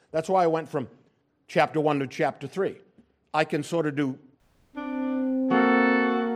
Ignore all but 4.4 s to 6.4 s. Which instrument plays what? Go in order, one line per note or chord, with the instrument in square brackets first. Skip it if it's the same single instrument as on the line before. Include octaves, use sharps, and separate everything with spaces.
[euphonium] C4 [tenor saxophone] D4
[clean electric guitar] A#3 [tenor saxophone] F#4 [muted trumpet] A4